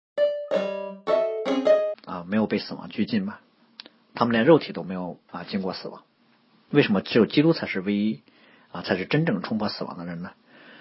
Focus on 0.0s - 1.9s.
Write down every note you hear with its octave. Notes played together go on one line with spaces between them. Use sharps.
D5
G3 C5 C#5 D#5
F#4 A4 D#5 E5
C4 C#4 E4 G#4
G#4 D#5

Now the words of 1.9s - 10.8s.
啊没有被死亡拘禁吗？他们连肉体都没有啊经过死亡，为什么只有基督才是唯一啊才是真正冲破死亡的人呢？